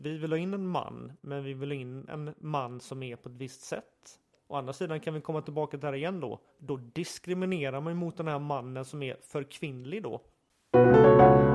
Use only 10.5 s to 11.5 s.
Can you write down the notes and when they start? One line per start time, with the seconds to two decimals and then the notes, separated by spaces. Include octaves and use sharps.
10.74 B2 F#4 B4
10.84 F#4 B4
10.90 C#2 A4
11.04 B2 A4 C#5
11.19 C#2 C#5 F#5